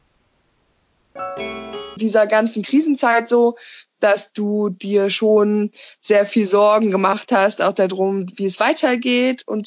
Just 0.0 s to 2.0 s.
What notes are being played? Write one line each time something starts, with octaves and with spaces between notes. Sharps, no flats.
C#5 F#5 E6
C2 A3 C#6
C#4 G#4